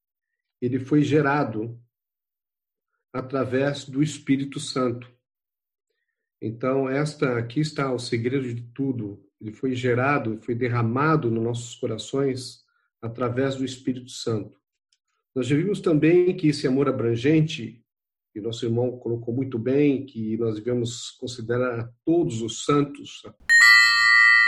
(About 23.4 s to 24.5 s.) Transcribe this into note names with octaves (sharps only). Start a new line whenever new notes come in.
A#6
D6 F6 B6